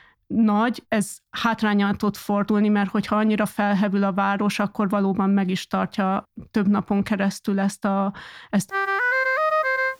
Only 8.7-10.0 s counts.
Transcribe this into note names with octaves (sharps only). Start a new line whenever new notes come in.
G4
G4
B4
C5
C5
D#5
D#5
C5
C5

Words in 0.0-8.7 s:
nagy, ez hátrányán tud fordulni, mert hogyha annyira felhevül a város, akkor valóban meg is tartja több napon keresztül ezt a, ezt